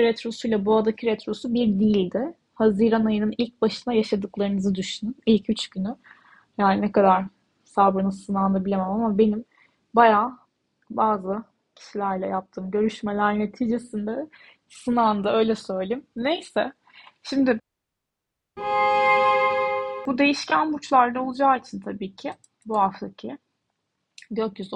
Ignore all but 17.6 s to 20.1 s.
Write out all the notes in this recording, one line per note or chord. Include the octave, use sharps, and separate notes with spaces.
G#4 C5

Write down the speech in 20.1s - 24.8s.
bu değişken burçlarda olacağı için tabii ki bu haftaki gökyüzü